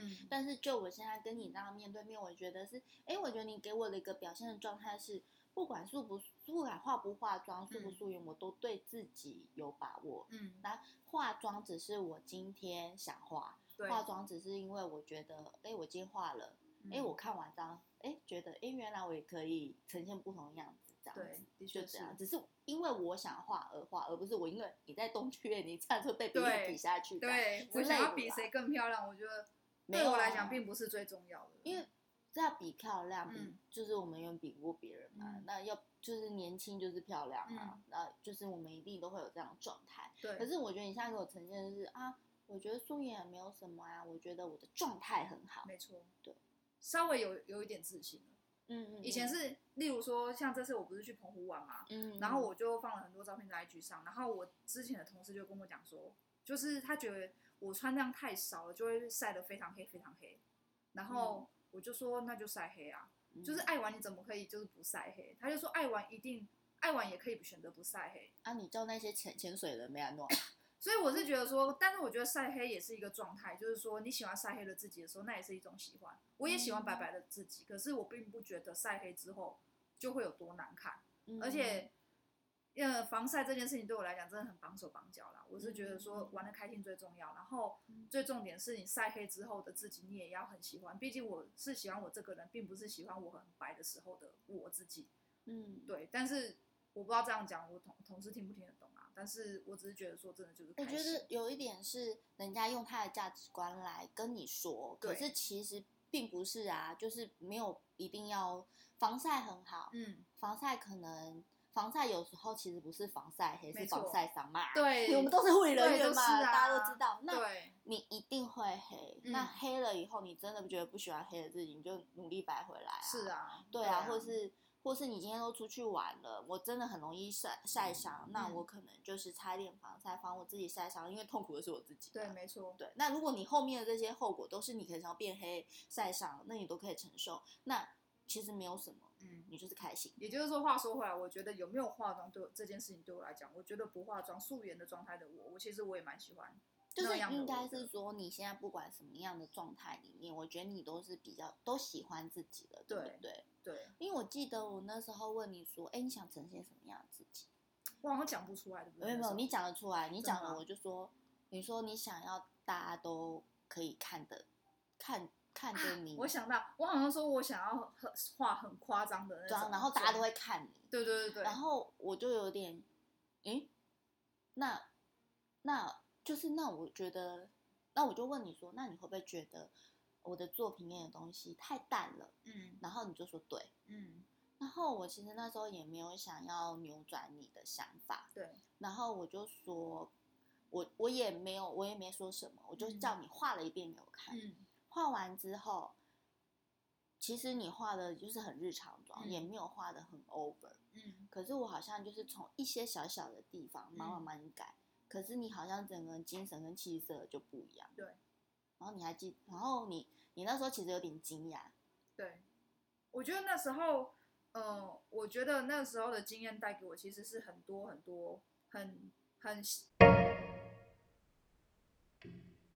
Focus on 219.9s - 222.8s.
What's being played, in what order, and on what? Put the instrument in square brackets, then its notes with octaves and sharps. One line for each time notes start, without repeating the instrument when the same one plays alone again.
[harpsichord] C#4 A#4 D#5 F5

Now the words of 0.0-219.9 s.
嗯但是就我现在跟你这样面对面，我觉得是，哎，我觉得你给我的一个表现的状态是，不管素不不管化不化妆、素不嗯素颜，我都对自己有把握。嗯，那化妆只是我今天想化，化妆只是因为我觉得，哎，我今天化了，嗯哎，我看完妆，哎，觉得，哎，原来我也可以呈现不同的样子。这样对子，，的确这样。只是因为我想画而画，而不是我因为你在东区，你这样就被别人比下去。对，我想要比谁更漂亮，我觉得对我来讲并不是最重要的，因为要比漂亮，比、嗯就是我们远比不过别人嘛。嗯那要就是年轻就是漂亮啊嗯，那、就是我们一定都会有这样的状态。对，可是我觉得你现在给我呈现的是啊，我觉得素颜也没有什么啊，我觉得我的状态很好。没错，对，稍微有有一点自信了。嗯嗯，以前是，例如说像这次我不是去澎湖玩嘛，嗯，然后我就放了很多照片在 IG 上，然后我之前的同事就跟我讲说，就是他觉得我穿这样太少了，就会晒得非常黑非常黑，然后我就说那就晒黑啊，嗯。就是爱玩你怎么可以就是不晒黑？他就说爱玩一定爱玩也可以选择不晒黑，啊，你叫那些潜潜水人没安弄，所以我是觉得说，但是我觉得晒黑也是一个状态，就是说你喜欢晒黑的自己的时候，那也是一种喜欢。我也喜欢白白的自己，可是我并不觉得晒黑之后就会有多难看，嗯而且。呃，防晒这件事情对我来讲真的很绑手绑脚啦。我是觉得说嗯玩的开心最重要，然后嗯最重点是你晒黑之后的自己，你也要很喜欢。毕竟我是喜欢我这个人，并不是喜欢我很白的时候的我自己。嗯，对，但是我不知道这样讲，我同同事听不听得懂啊？但是我只是觉得说，真的就是我觉得有一点是人家用他的价值观来跟你说，可是其实并不是啊，就是没有一定要防晒很好，嗯，防晒可能防晒有时候其实不是防晒黑，是防晒伤嘛。对，我们都是护理人对员嘛，啊大家都知道。那对你一定会黑，嗯那黑了以后，你真的觉得不喜欢黑的自己，你就努力白回来啊。是，啊，对啊，或是或是你今天都出去玩了，我真的很容易晒晒伤，那嗯我可能就是擦一点防晒，防我自己晒伤，因为痛苦的是我自己。对，没错，对，那如果你后面的这些后果都是你可能想要变黑、晒伤，那你都可以承受，那其实没有什么，嗯。你就是开心。也就是说，话说回来，我觉得有没有化妆对我这件事情对我来讲，我觉得不化妆素颜的状态的我，我其实我也蛮喜欢。就是应该是说，你现在不管什么样的状态里面，我觉得你都是比较都喜欢自己的，对对不对？对因为我记得我那时候问你说，哎，你想呈现什么样的自己？我好像讲不出来，对不对？没有没有，你讲得出来，你讲了我就说，你说你想要大家都可以看的，看看着你我想到，我好像说我想要很画很夸张的那种妆，然后大家都会看你，对对对对，然后我就有点，诶，那那就是那我觉得，那我就问你说，那你会不会觉得我的作品里面的东西太淡了？嗯。然后你就说对，嗯。然后我其实那时候也没有想要扭转你的想法，对。然后我就说，我我也没有，我也没说什么，我就叫你画了一遍给我看。嗯。画完之后，其实你画的就是很日常妆，嗯。也没有画的很 over。嗯。可是我好像就是从一些小小的地方慢慢嗯。慢慢改，可是你好像整个人精神跟气色就不一样。对然后你还记，然后你你那时候其实有点惊讶，对，我觉得那时候，呃，我觉得那时候的经验带给我其实是很多很多很很